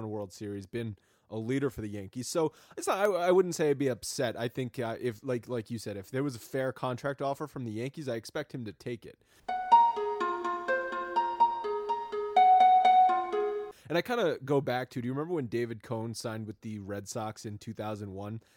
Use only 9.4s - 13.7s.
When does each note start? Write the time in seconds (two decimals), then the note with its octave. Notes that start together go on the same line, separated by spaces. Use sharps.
9.48 F#5
9.72 A#5
9.96 G#4
10.20 F4
10.44 F4
10.68 C5
10.92 F4
11.16 A#5
11.40 A#5
11.64 G#4
11.89 A#5
12.12 G#4
12.36 F#5
12.60 F#5
12.85 F#5
13.09 F4
13.32 G#4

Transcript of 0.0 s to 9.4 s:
a World Series, been a leader for the Yankees. So it's not, I, I wouldn't say I'd be upset. I think uh, if like like you said, if there was a fair contract offer from the Yankees, I expect him to take it.